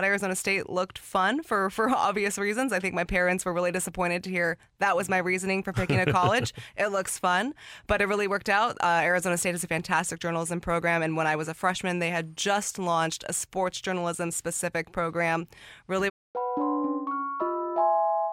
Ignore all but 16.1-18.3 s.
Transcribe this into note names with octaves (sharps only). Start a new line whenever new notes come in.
B4 F#5 B5
D4 B4 C#5 C6
C#4
C#6 F6
F4 G4 D#5 B5 E6
E5 G#5 C6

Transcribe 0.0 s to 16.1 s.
Arizona State looked fun for, for obvious reasons. I think my parents were really disappointed to hear that was my reasoning for picking a college. it looks fun, but it really worked out. Uh, Arizona State is a fantastic journalism program, and when I was a freshman, they had just launched a sports journalism specific program. Really